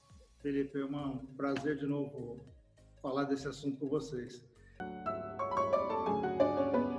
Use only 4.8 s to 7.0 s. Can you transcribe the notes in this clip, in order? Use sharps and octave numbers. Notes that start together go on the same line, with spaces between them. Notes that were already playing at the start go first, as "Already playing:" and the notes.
Already playing: D2 D3 F#3 F#5 F#6
E5 E6
C#5 C#6
B5
C#5 C#6
D5 D6
A4 A5
D2 C#3 F#3 G#4 G#5
F#4 F#5
D4 D5
C#4 C#5
B3 B4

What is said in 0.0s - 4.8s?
Felipe. É um prazer de novo falar desse assunto com vocês.